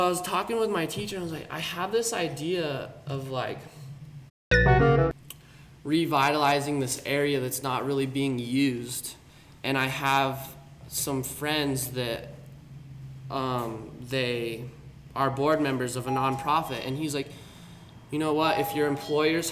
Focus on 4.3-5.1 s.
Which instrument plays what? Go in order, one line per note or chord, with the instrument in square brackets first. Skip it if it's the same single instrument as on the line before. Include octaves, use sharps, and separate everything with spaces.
[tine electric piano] A#1 A#6 [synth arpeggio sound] B4 A6
[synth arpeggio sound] C3 [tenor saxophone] F#4
[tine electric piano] C#3 [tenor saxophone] A#3
[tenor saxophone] E3